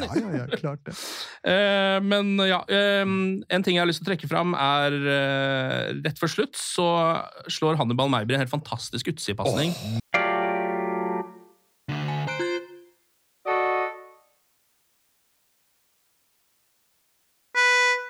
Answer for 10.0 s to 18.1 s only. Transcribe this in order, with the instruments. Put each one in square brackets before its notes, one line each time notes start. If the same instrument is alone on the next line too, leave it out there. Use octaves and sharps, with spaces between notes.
[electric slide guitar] F#3 A3 F4 G4 D5 F5
[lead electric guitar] D2 D3
[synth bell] G#5
[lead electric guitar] C5 [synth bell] A#5 F#6 D7
[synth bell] F4 F#6 A6
[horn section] F#4 A4 D5 D#5
[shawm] B4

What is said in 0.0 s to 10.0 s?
Ja, ja, ja, klart det. Eh, men ja, eh, en ting jeg har lyst til å trekke fram, er eh, rett før slutt så slår Hannibal Meibri en helt fantastisk utsidepasning